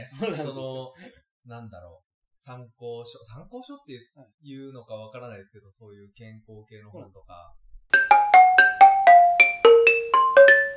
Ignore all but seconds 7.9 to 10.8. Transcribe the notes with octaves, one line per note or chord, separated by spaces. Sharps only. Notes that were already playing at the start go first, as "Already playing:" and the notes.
G6
G#5
F#5
G6
G5
F5
D7
A#4
E7
C6
C#5
A6